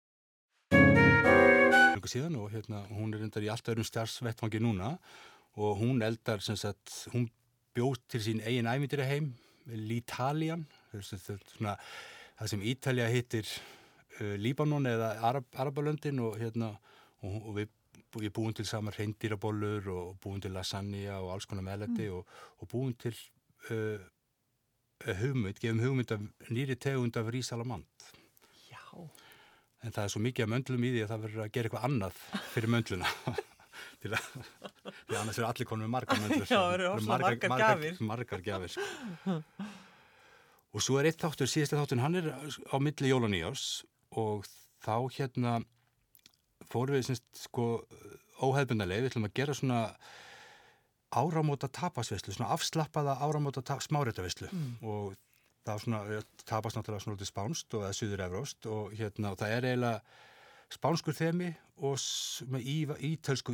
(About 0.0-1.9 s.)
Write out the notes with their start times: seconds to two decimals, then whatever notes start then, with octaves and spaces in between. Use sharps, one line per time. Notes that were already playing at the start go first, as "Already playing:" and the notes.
0.72 F2 G#2 C#3 C#5
0.95 A#4
1.24 B3 E4 G4 C5 C#5
1.71 G5 F#6